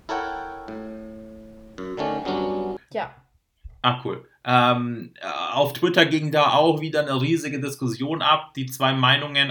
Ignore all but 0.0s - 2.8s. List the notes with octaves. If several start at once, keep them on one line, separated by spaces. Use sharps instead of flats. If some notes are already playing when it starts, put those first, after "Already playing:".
E4 A4 A#4 C#5 F#5 G5
A2
F#2
D3 D#3 A3 C#4 D4
G2 F#3 B3 C#4 D4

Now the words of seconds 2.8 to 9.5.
Ja. Ah, cool. Ähm, auf Twitter ging da auch wieder eine riesige Diskussion ab. Die zwei Meinungen.